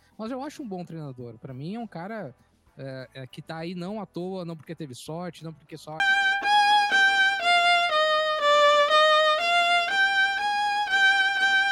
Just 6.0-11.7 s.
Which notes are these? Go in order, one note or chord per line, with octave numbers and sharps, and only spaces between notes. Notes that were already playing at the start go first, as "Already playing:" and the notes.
Already playing: G5
G#5
G5
F5
D#5
D5
D#5
F5
G5
G#5
G5
G5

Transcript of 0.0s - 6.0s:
Mas eu acho um bom treinador. Para mim, é um cara é, é, que tá aí não à toa, não porque teve sorte, não porque só